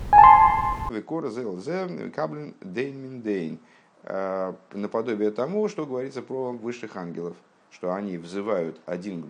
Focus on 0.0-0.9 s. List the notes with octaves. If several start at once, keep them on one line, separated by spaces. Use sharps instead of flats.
G#5
A5
C6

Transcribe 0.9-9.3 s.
векора зелзе каблин дейн мин дейн. Э, наподобие тому, что говорится про высших ангелов, что они взывают один к